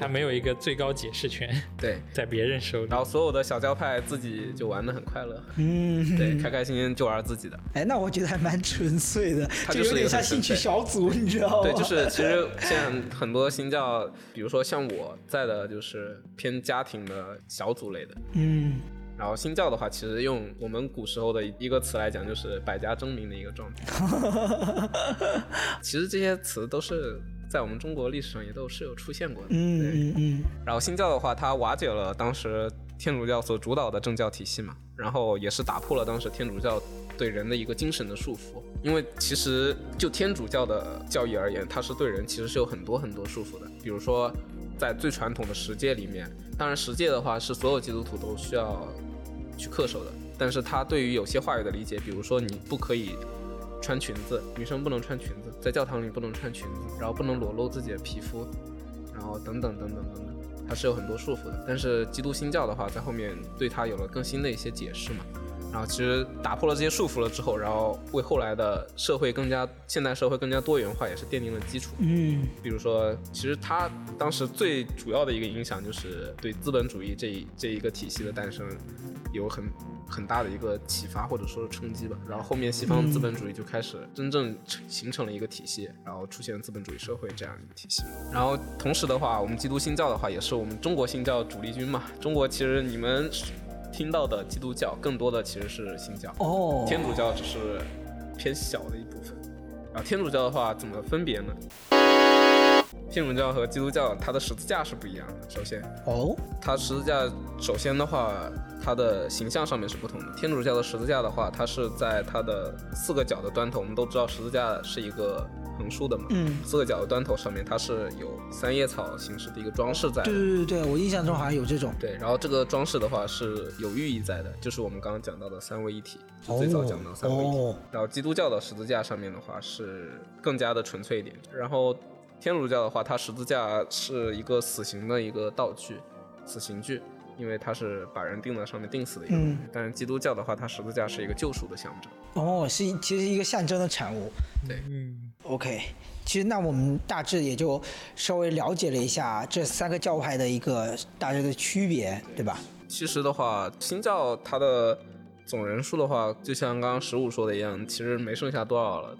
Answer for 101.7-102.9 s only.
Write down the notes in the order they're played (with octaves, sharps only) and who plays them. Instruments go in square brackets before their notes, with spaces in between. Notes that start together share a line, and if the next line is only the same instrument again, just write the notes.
[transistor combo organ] C#4 D#4 F#4 G#4 B4 C#5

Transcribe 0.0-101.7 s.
他没有一个最高解释权，对，在别人手里然。后所有的小教派自己就玩的很快乐，嗯，对，开开心心就玩自己的。哎，那我觉得还蛮纯粹的，它就是有点像兴趣小组， 你知道吗？对，就是其实现在很多新教，比如说像我在的，就是偏家庭的小组类的。嗯，然后新教的话，其实用我们古时候的一个词来讲，就是百家争鸣的一个状态。其实这些词都是在我们中国历史上也都是有出现过的。嗯。嗯嗯然后新教的话，它瓦解了当时天主教所主导的政教体系嘛，然后也是打破了当时天主教对人的一个精神的束缚。因为其实就天主教的教义而言，它是对人其实是有很多很多束缚的。比如说，在最传统的十诫里面，当然十诫的话是所有基督徒都需要去恪守的，但是它对于有些话语的理解，比如说你不可以穿裙子，女生不能穿裙子，在教堂里不能穿裙子，然后不能裸露自己的皮肤，然后等等等等等等，它是有很多束缚的。但是基督新教的话，在后面对它有了更新的一些解释嘛。然然后其实打破了这些束缚了之后，然后为后来的社会更加现代社会更加多元化也是奠定了基础。嗯比如说，其实他当时最主要的一个影响就是对资本主义这一这一个体系的诞生有很很大的一个启发或者说是冲击吧。然后后面西方资本主义就开始真正形成了一个体系，然后出现资本主义社会这样一个体系。然后同时的话，我们基督新教的话也是我们中国新教主力军嘛。中国其实你们听到的基督教更多的其实是新教，哦，天主教只是偏小的一部分。然后天主教的话怎么分别呢？